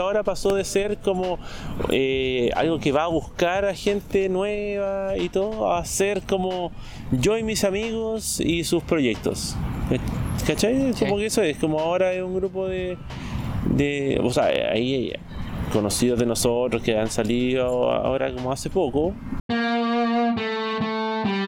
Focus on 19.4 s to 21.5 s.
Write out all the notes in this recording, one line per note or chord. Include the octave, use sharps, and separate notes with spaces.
A#3
A3
A3
G3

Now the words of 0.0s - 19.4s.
ahora pasó de ser como eh, algo que va a buscar a gente nueva y todo, a ser como yo y mis amigos y sus proyectos. Eh, ¿Cachai? Sí. Como que eso es, como ahora es un grupo de, de o sea, ahí conocidos de nosotros que han salido ahora como hace poco,